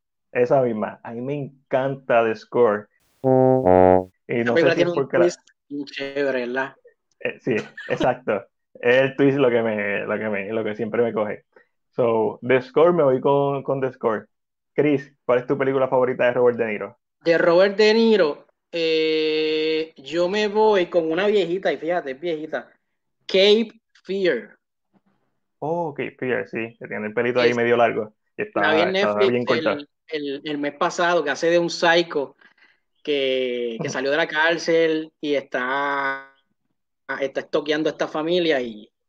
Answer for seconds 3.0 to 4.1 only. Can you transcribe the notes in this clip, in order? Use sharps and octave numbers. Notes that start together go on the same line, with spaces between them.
C3
F#2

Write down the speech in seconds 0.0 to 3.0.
Esa misma. A mí me encanta The Score.